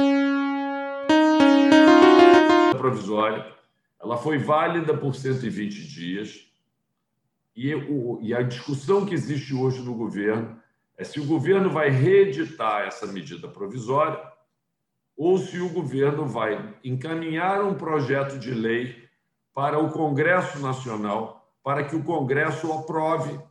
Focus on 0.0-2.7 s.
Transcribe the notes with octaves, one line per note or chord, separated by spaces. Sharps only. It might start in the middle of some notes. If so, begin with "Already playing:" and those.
Already playing: C#4
D#4
C#4
D#4
F4
F#4
F4
D#4
F4